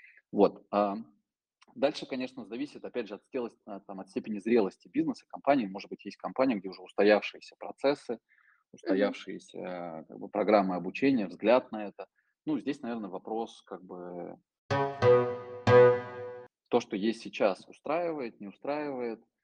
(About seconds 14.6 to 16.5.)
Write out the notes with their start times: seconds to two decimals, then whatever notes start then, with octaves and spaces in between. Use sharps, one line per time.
14.71 C#3
15.02 B2
15.67 B2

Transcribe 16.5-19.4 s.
то, что есть сейчас, устраивает, не устраивает.